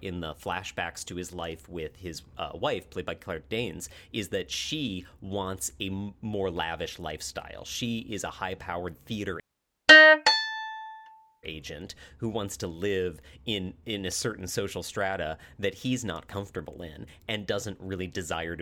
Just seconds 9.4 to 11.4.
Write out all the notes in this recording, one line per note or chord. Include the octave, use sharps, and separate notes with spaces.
D#4
A5